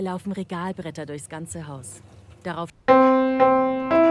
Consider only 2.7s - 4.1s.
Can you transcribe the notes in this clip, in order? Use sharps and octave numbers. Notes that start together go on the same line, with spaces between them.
C4
C4
E4